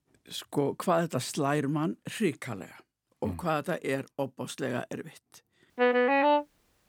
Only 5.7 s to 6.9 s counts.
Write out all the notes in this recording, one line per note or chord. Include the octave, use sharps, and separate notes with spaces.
B3
B3
C#4
D4